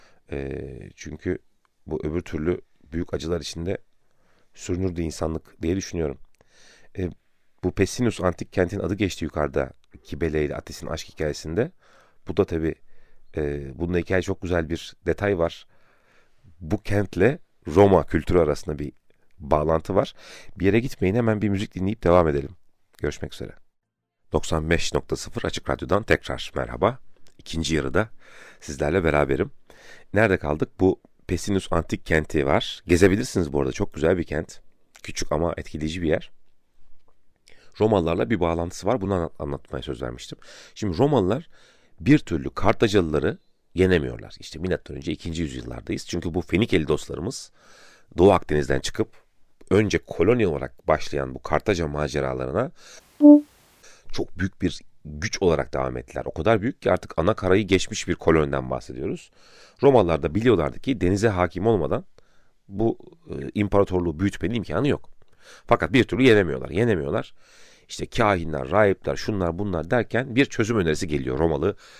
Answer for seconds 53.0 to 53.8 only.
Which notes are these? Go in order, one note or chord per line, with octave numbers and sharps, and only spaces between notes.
D4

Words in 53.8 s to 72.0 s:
çok büyük bir güç olarak devam ettiler. O kadar büyük ki artık ana karayı geçmiş bir koloniden bahsediyoruz. Romalılar da biliyorlardı ki denize hakim olmadan bu e, imparatorluğu büyütmenin imkanı yok. Fakat bir türlü yenemiyorlar. Yenemiyorlar. İşte kahinler, rahipler, şunlar bunlar derken bir çözüm önerisi geliyor Romalı